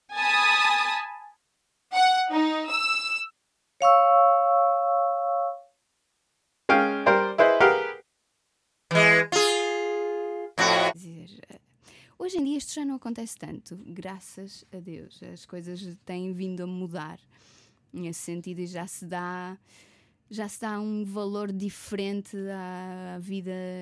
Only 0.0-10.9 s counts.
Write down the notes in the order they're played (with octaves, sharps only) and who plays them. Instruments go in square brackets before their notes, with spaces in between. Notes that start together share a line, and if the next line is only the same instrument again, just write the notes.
[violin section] G#5 A5 B5 D#6
F#5
D#4
E6
[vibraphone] C#5 F5 C#6 E6
[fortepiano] G#3 C#4 F5 G5
G3 A#4 C5 D5 G5
E4 G#4 B4 C5 D#5
G4 G#4 A#4 B4 F5 F#5
[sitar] E3 G#3
F4 G#4
F2 A2 F#4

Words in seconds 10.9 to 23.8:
dizer, eh, hoje em dia isto já não acontece tanto, graças a Deus. As coisas têm vindo a mudar nesse sentido e já se dá. Já se dá um valor diferente à vida